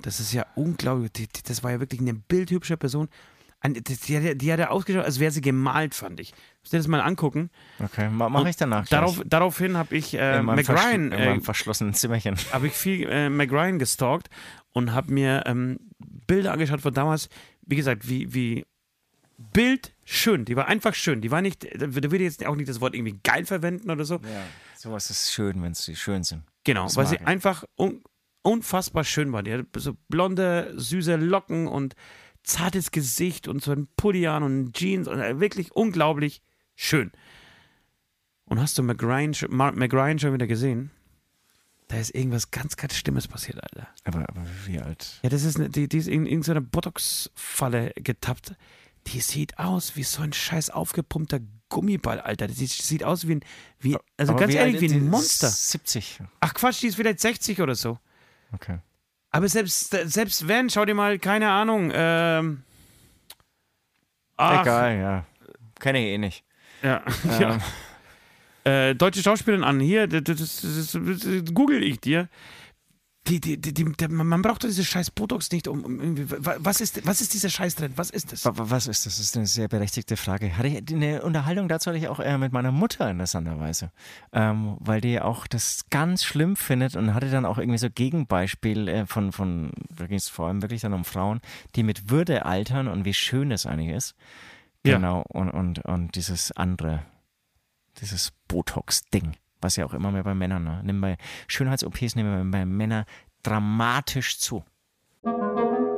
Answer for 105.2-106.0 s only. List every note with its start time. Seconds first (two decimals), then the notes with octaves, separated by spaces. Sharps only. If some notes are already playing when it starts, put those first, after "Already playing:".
105.24 E2 A#3
105.41 G#3
105.56 E2 A#3
105.73 B3